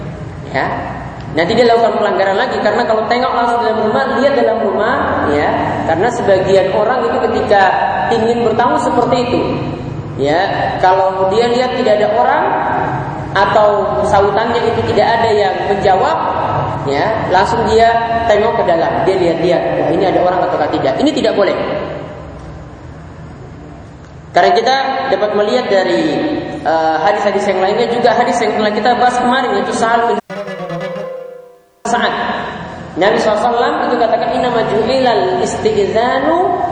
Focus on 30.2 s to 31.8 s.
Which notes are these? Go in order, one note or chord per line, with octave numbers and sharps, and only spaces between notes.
F#3
G3 B4
F#3 B4
F3 C#5
E3 C5
F#3 C5
B4
G3
B4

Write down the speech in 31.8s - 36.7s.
Sa'ad Nabi SAW itu katakan inna maju'ilal isti'zanu